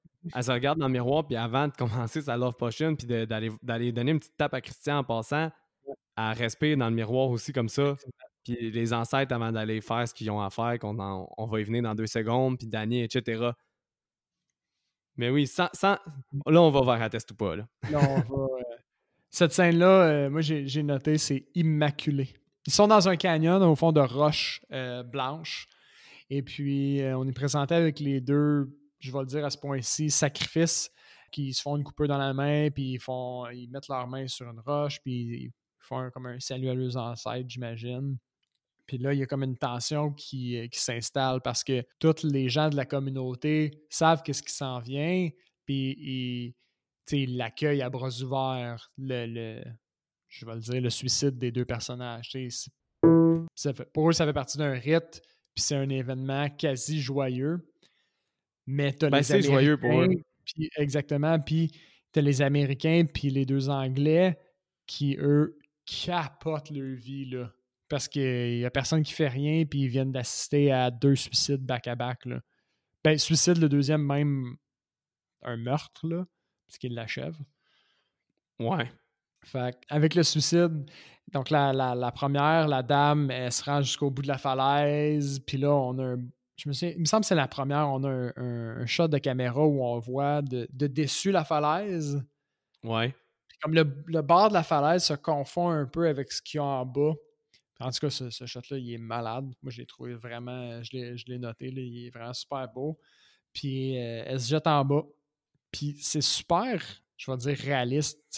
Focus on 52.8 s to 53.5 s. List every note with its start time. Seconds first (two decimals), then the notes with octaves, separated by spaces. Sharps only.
53.03 E3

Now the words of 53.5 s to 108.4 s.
pour eux, ça fait partie d'un rite, puis c'est un événement quasi joyeux. Mais tu as ben, les joyeux pour eux. exactement, puis tu as les Américains, puis les deux Anglais qui, eux, capotent leur vie, là parce qu'il n'y a personne qui fait rien, puis ils viennent d'assister à deux suicides back-à-back. Ben, suicide, le deuxième, même un meurtre, là, parce qu'il l'achève. Ouais. Fait avec le suicide, donc la, la, première, la dame, elle se rend jusqu'au bout de la falaise, puis là, on a un. Je me souviens, il me semble que c'est la première, on a un, shot de caméra où on voit de, de dessus la falaise. Ouais. Puis comme le, le, bord de la falaise se confond un peu avec ce qu'il y a en bas. En tout cas, ce, shot-là, il est malade. Moi, je l'ai trouvé vraiment, je l'ai noté, il est vraiment super beau. Puis euh, elle se jette en bas. Puis c'est super, je vais dire, réaliste.